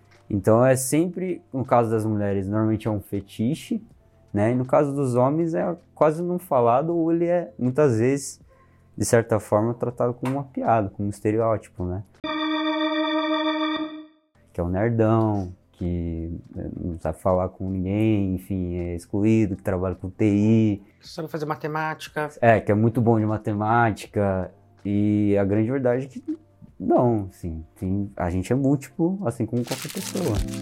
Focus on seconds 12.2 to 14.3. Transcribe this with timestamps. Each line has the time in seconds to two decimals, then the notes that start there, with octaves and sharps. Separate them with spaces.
12.24 D#4 D6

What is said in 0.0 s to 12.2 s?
Então é sempre, no caso das mulheres, normalmente é um fetiche, né? E no caso dos homens é quase não falado ou ele é muitas vezes de certa forma, tratado como uma piada, como um estereótipo, né?